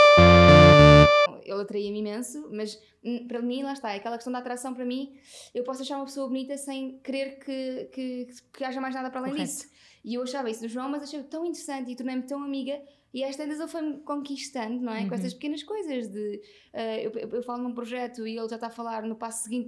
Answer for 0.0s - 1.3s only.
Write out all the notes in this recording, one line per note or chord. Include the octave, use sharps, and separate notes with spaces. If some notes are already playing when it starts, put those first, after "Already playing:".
Already playing: D5
F2
D3
D2